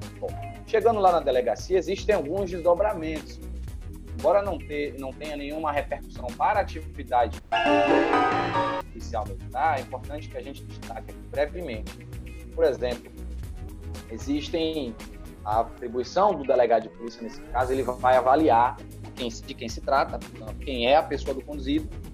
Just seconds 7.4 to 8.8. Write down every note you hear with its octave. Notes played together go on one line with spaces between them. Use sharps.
F5 G5 A5 G#6 E7 F7
D4 G#4 D5
D4 E4 G4 G#4 A#4 C5
F#5 G5 B5 D#6
A#1
C#5 A#5 D6